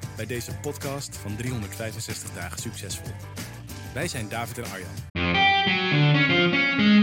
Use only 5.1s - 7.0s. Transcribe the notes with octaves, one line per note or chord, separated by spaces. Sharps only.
F2
G4
F#3
D3
C#4
F3
C#4
G#3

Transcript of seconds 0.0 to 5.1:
bij deze podcast van 365 dagen succesvol. Wij zijn David en Arjan